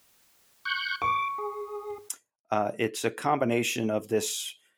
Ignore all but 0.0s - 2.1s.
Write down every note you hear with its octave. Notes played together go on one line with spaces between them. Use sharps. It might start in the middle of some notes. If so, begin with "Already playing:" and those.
C#6 F#6 G6
C#6 D6
G#4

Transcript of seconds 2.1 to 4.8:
it's a combination of this